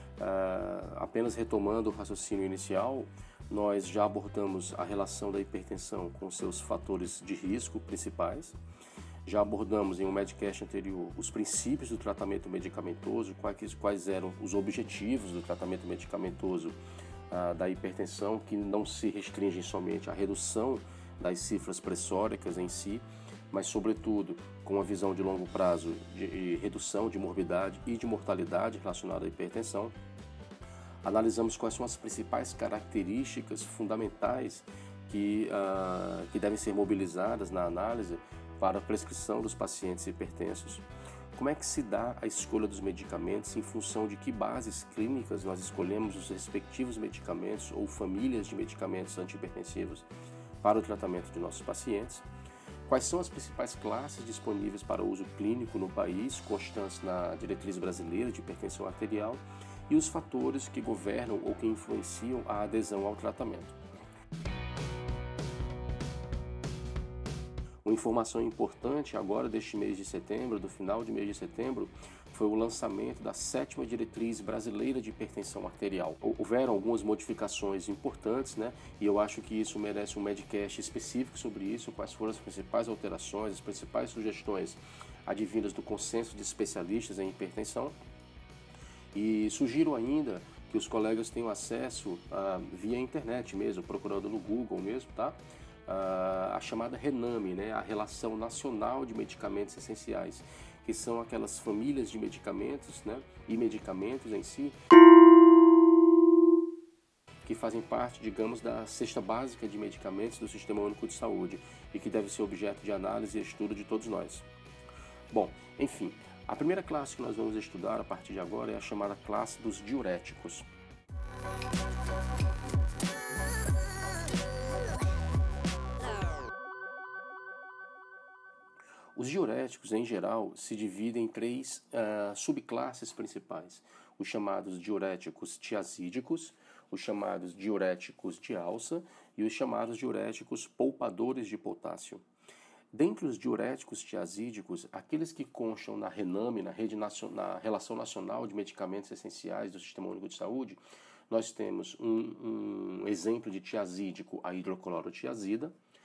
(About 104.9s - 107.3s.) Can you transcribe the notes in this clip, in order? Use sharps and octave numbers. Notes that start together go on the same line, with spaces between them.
E4 F4 C6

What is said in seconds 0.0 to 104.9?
Uh, apenas retomando o raciocínio inicial, nós já abordamos a relação da hipertensão com seus fatores de risco principais. Já abordamos em um Medcast anterior os princípios do tratamento medicamentoso, quais, quais eram os objetivos do tratamento medicamentoso uh, da hipertensão, que não se restringem somente à redução das cifras pressóricas em si, mas, sobretudo, com uma visão de longo prazo de redução de morbidade e de mortalidade relacionada à hipertensão. Analisamos quais são as principais características fundamentais que, uh, que devem ser mobilizadas na análise para a prescrição dos pacientes hipertensos. Como é que se dá a escolha dos medicamentos em função de que bases clínicas nós escolhemos os respectivos medicamentos ou famílias de medicamentos antihipertensivos para o tratamento de nossos pacientes? Quais são as principais classes disponíveis para uso clínico no país, constantes na diretriz brasileira de hipertensão arterial, e os fatores que governam ou que influenciam a adesão ao tratamento. Uma informação importante agora deste mês de setembro, do final de mês de setembro, foi o lançamento da sétima diretriz brasileira de hipertensão arterial. Houveram algumas modificações importantes, né? E eu acho que isso merece um medcast específico sobre isso, quais foram as principais alterações, as principais sugestões advindas do consenso de especialistas em hipertensão. E sugiro ainda que os colegas tenham acesso ah, via internet mesmo, procurando no Google mesmo, tá? A chamada RENAME, né, a Relação Nacional de Medicamentos Essenciais, que são aquelas famílias de medicamentos né, e medicamentos em si